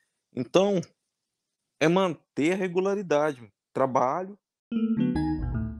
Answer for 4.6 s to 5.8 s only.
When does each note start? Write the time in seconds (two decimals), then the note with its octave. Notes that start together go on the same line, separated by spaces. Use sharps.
4.72 A3 A#3
4.97 D3 F#3 B3
5.15 D2 D#3 D#4 G#5
5.38 G#1 E2 B2
5.52 D2 A2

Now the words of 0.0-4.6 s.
Então, é manter a regularidade, trabalho,